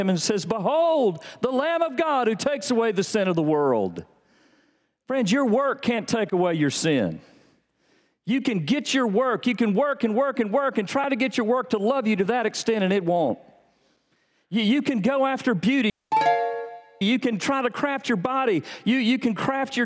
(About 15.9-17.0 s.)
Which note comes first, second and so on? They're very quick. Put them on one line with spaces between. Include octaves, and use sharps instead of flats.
A5 A#4 C#5 F5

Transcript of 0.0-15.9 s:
him and says, Behold, the Lamb of God who takes away the sin of the world. Friends, your work can't take away your sin. You can get your work, you can work and work and work and try to get your work to love you to that extent, and it won't. You, you can go after beauty.